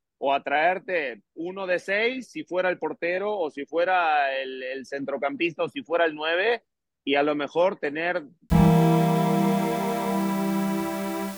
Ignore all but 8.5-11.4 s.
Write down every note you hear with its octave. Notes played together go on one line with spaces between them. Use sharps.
E3 G3 G#3 A#3 E4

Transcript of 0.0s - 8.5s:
o atraerte uno de seis, si fuera el portero o si fuera el, el centrocampista o si fuera el nueve, y a lo mejor tener